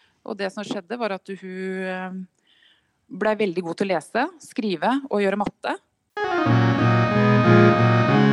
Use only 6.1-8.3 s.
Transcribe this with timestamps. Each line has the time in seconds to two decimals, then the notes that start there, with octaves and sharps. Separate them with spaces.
6.17 G#4
6.24 F#4
6.31 F4
6.38 D#4
6.46 A#2 F#3 C#4
6.78 A#2 F#3 D#4
7.11 B2 G#3
7.43 A#2 F3 G#3
7.76 A#2 F#3
8.08 C#3 G#3 F#4